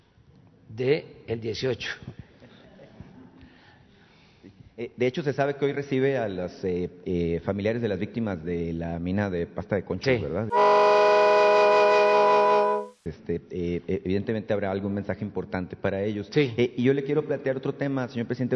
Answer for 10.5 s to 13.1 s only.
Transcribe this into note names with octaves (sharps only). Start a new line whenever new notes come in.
G#3 B4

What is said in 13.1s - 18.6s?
Este, evidentemente habrá algún mensaje importante para ellos. Sí. y yo le quiero plantear otro tema, señor presidente.